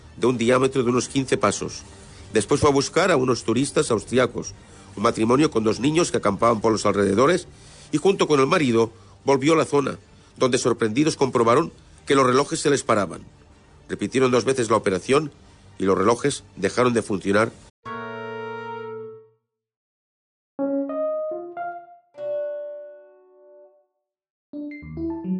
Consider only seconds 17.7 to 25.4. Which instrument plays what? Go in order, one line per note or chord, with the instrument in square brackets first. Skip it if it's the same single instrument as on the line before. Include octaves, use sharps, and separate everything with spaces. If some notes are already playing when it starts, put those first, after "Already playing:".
[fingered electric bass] A#2 [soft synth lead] A4 [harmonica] A#4 [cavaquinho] C#5 E5 F#5
[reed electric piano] C#4
D#5
F4
F5
[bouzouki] D4 F#4
[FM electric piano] D4
C7
D#2
E4
A5
F#3